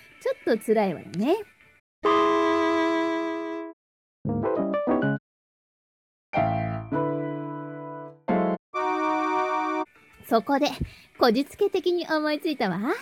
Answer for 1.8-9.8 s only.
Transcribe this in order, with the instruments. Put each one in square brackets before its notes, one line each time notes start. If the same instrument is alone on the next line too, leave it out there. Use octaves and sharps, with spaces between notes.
[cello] E4 [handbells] G#4 C6 D6
[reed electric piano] D2 G#2 A#3
E4 G4 A4 B4 C5
G3 C#4 E4 D#5
D5
B3 C#4 D#4 E4 G4 C#5
C#3 G#3 F#6
[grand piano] A1 E5 F5 G5 D7
D3 E4 B4 B5
F#3 G#3 E4 A4 C5 F5
[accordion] D#4 F#4 D6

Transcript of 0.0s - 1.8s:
ちょっと辛いわよね。